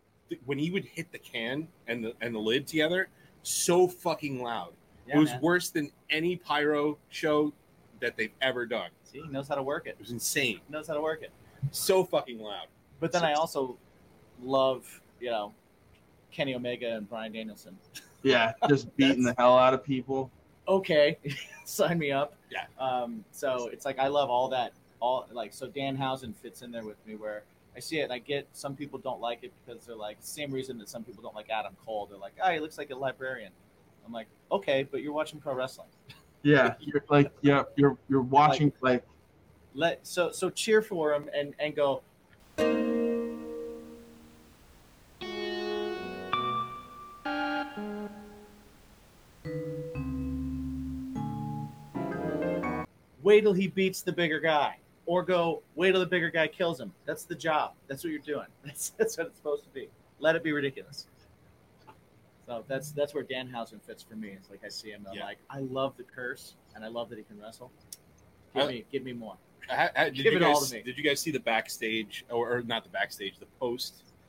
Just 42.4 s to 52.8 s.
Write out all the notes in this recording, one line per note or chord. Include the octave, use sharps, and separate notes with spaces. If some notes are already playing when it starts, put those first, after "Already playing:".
A#3 C4 D#4
G#3 F4 F#4 G#4
F#2 B3
B2 A3 D6
D4 G5 G#5 F6
G#3
D3 D#3 B4
D2 C#3 C4
A#2 D3 A3 G#5
C#3 E3 F3 G3 E4
F2 D#3 E3 G#4 G6
D4
F3 F4 C5
E2 D#3 B3 C#6 C#7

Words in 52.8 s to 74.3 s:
wait till he beats the bigger guy, or go wait till the bigger guy kills him. That's the job. That's what you're doing. That's that's what it's supposed to be. Let it be ridiculous. So that's that's where Danhausen fits for me. It's like I see him. I'm Yeah. like, I love the curse, and I love that he can wrestle. Give I- me give me more. Ha- ha- did Give you it all guys, to me. Did you guys see the backstage, or, or not the backstage, the post